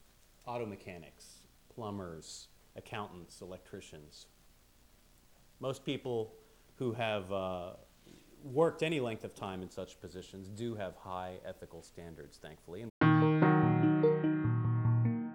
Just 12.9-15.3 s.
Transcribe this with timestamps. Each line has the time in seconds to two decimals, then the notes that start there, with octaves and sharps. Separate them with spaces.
13.01 A#2 D#3
13.22 A#4
13.42 D#3 F#3 A#4
13.63 A#2
13.83 D#4
14.03 A#4
14.24 D#4
14.44 A#2
14.65 A#2
14.85 A#2
15.05 A#3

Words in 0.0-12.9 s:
auto mechanics, plumbers, accountants, electricians. Most people who have uh, worked any length of time in such positions do have high ethical standards, thankfully, and